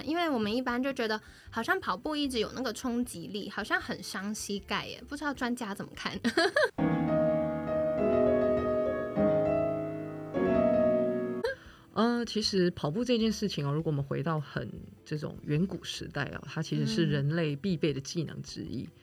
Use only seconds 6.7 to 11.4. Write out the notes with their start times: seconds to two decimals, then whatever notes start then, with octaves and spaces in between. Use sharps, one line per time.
6.78 E2 D#3 A#3 C#4 C#5
7.08 D#5
7.67 D#5
7.97 B2 G#3 B3 E5
8.13 D#5
8.26 C#5
8.41 D#5
8.57 D#5
8.86 C#5
9.15 G#2 D#3 G#3 C#4 D#5
9.45 E5
10.34 B2 F#3 A#3 C#4 C#5
10.45 E5
10.54 D#5
10.74 D#5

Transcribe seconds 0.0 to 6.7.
因为我们一般就觉得好像跑步一直有那个冲击力，好像很伤膝盖耶，不知道专家怎么看？